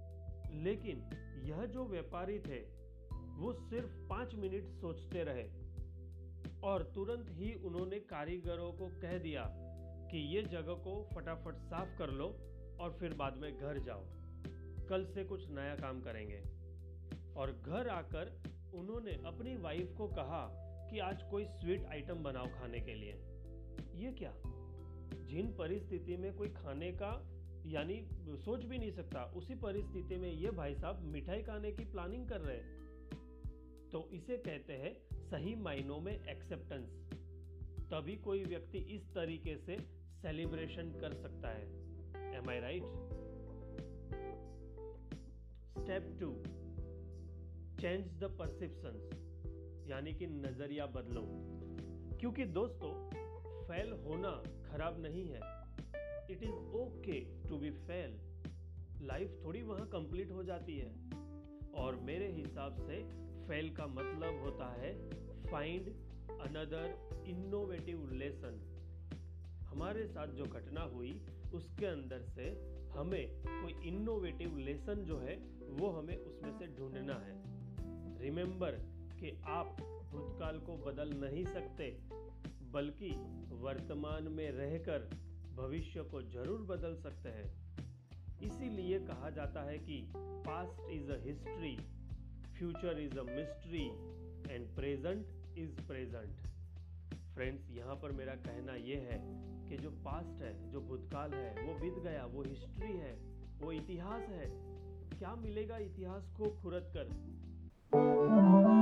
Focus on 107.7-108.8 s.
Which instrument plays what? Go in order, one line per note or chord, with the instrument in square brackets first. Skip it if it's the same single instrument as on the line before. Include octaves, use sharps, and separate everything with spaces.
[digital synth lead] D3 [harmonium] B3 D4
[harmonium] D4 F#4
[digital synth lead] A3
[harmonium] A4
[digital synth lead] G3
[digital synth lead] F#3 [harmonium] E4 G4
[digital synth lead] G3
[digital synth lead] A3 [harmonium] E4 G4